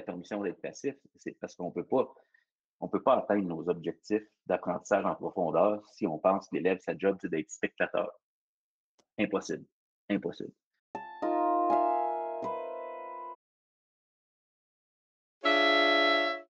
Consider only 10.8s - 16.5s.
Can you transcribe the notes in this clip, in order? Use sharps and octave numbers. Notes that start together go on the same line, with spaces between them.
A5
D#4 F4 A#4
E5 F5 G#5
B4 C5
D4 F4 G#4 C#5 E5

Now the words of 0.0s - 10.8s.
permission d'être passif. C'est parce qu'on peut pas, on peut pas atteindre nos objectifs d'apprentissage en profondeur si on pense que l'élève, sa job, c'est d'être spectateur. Impossible. Impossible.